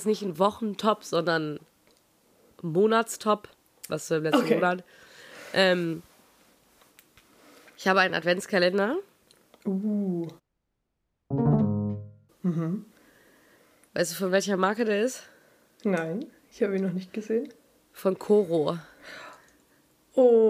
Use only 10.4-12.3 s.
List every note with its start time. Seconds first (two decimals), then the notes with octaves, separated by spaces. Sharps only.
11.30 C#3
11.38 A#3
11.45 D3
11.53 A3
11.60 G#2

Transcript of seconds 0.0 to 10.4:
nicht ein Wochentop, sondern Monatstop, was wir im letzten okay. Monat. Ähm, ich habe einen Adventskalender. Uh.